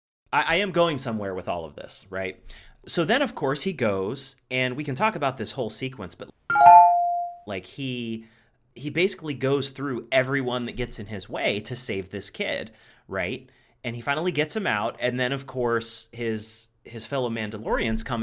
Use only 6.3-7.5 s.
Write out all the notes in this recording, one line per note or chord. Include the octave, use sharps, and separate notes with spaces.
F6
G#5
F5
A5
F5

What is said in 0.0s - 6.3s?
I, I am going somewhere with all of this, right? So then, of course, he goes, and we can talk about this whole sequence, but